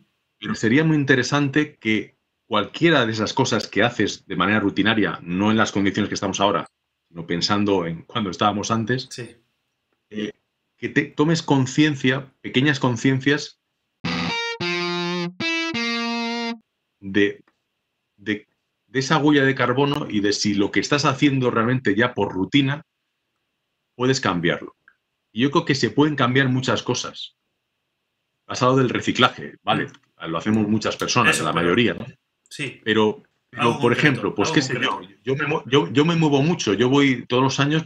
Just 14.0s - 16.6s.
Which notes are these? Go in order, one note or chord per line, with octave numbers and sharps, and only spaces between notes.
F2 B3
A#4
F3
E4
A#3